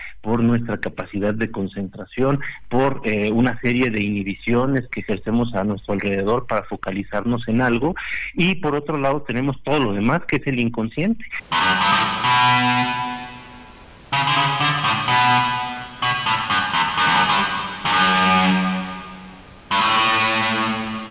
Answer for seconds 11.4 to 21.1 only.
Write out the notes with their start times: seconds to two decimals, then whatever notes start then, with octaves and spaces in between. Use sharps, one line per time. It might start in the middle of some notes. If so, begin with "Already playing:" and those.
11.52 E2
11.60 F#2
11.81 G2
11.92 A2
12.24 B2
14.13 C#3
14.27 D3
14.37 C#3
14.60 D3
14.84 A2
15.08 B2
16.02 B2
16.26 A2
16.50 F#2
16.73 E2
16.97 F#2
17.07 E2
17.16 F#2
17.29 G2
17.85 E2
17.92 F#2
19.71 G2
19.81 A2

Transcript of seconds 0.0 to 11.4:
por nuestra capacidad de concentración, por eh, una serie de inhibiciones que ejercemos a nuestro alrededor para focalizarnos en algo y por otro lado tenemos todo lo demás que es el inconsciente.